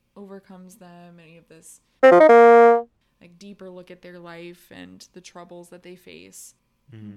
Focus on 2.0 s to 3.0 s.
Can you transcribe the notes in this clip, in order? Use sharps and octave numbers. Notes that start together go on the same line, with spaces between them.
C4
F3
D#4
A#3